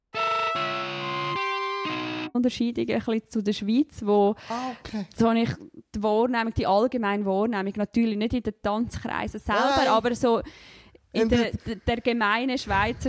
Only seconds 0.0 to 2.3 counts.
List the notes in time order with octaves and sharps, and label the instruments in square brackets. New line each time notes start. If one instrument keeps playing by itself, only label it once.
[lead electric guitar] A4 A#4 [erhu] E5
[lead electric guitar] F4 C#5
[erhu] C6
[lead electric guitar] G4
D#4 F#4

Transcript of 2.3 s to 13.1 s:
Unterschied ein bisschen zu der Schweiz, wo ah, okay. so ich die Wahrnehmung, die allgemeine Wahrnehmung, natürlich nicht in den Tanzkreisen selber, Nein. aber so in der, der, gemeine Schweizer,